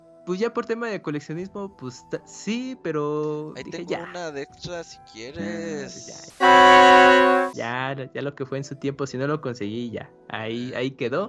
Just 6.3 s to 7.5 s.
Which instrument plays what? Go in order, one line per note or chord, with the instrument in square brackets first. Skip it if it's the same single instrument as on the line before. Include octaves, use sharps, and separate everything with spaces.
[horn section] C4 F#4 C#5 [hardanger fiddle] B5